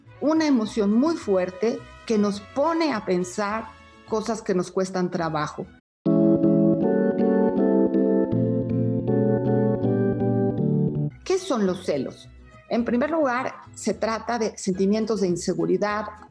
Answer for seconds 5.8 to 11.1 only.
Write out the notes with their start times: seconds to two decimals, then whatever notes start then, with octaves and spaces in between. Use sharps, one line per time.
6.06 E3 G#3 C#4 E4
6.43 E3 G#3 C#4 E4
6.81 G3 A#3 C#4 F#4 A4
7.19 G3 A#3 C#4 F#4 A4
7.56 G3 C4 E4 A4
7.94 G3 C4 E4 A4
8.32 A#2 F3 A3 C4
8.70 A#2 F3 A3 C4
9.08 B2 G#3 C#4 F#4 A4
9.45 B2 G#3 C#4 F#4 A4
9.82 A#2 G3 B3 D4 G4
10.20 A#2 G3 B3 D4 G4
10.58 D3 F#3 A3
10.95 D3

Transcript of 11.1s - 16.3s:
¿Qué son los celos? En primer lugar, se trata de sentimientos de inseguridad,